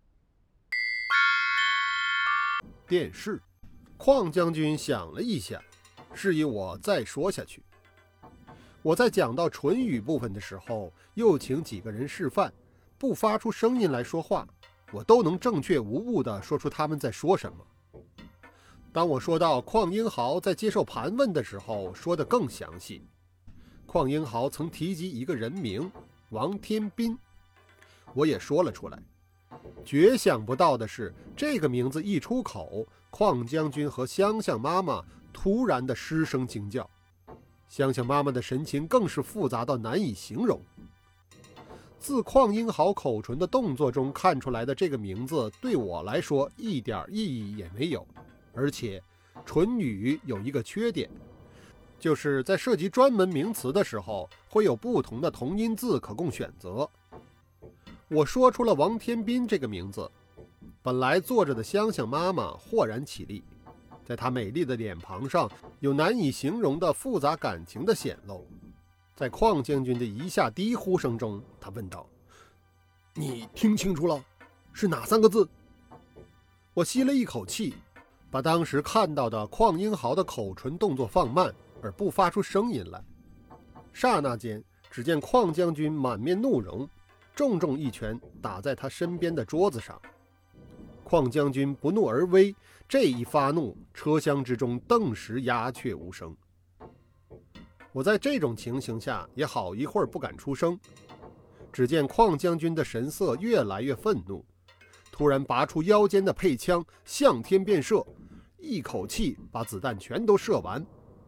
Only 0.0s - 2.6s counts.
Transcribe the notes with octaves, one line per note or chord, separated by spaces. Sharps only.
B6 C7
C#6 F6 F#6 G#6 A6 C#7
A6 G7
D6